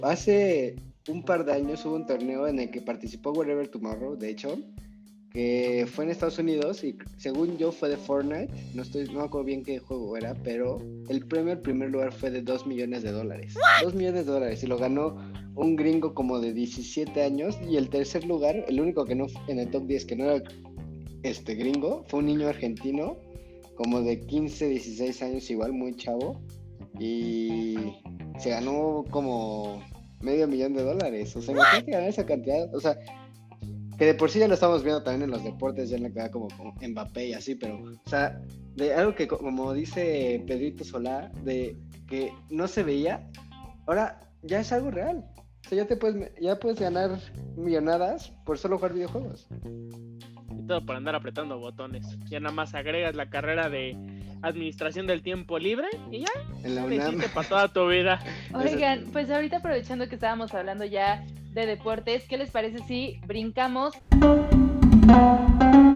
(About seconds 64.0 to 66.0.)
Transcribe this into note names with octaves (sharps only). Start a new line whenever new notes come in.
C#4
D4
C4
B3
A3
A3
A#3
B3
B3
C4
C#4